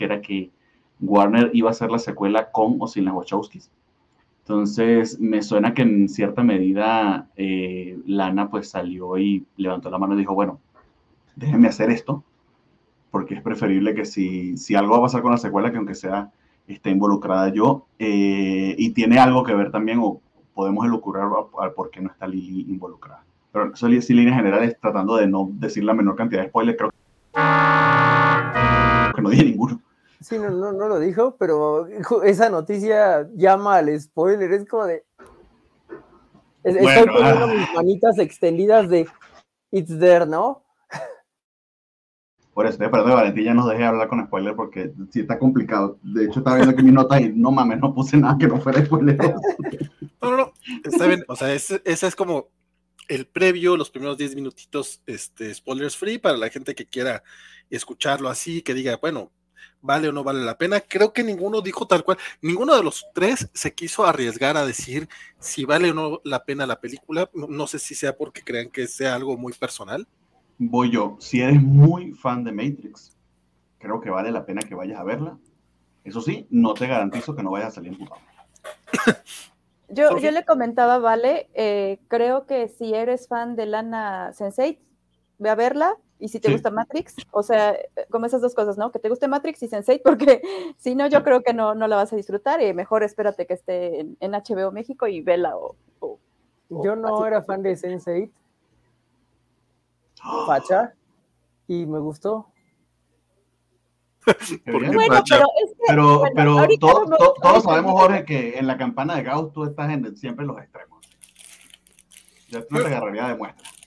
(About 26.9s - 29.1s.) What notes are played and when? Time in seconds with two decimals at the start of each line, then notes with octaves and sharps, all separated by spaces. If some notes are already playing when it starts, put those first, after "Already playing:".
27.36 D#3 C#4 D4
27.83 B2
28.54 C2 B2 A#3 B4 D#5